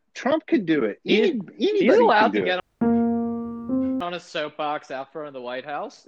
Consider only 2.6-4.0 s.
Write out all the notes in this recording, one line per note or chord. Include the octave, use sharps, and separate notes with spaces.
A#3
C4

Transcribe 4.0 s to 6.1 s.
on a soapbox out front of the White House.